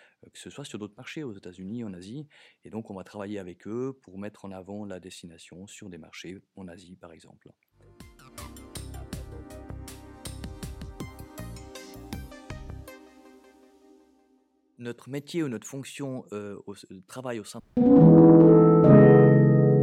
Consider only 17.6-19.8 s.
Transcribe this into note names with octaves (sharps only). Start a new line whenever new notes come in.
B3
C#4
E3 G#3 B3 D#4
D#4
A4
C#3 G#3 B3 D#5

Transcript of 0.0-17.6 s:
euh, que ce soit sur d'autres marchés, aux États-Unis, en Asie. Et donc, on va travailler avec eux pour mettre en avant la destination sur des marchés en Asie, par exemple. Notre métier ou notre fonction euh, au travail au sein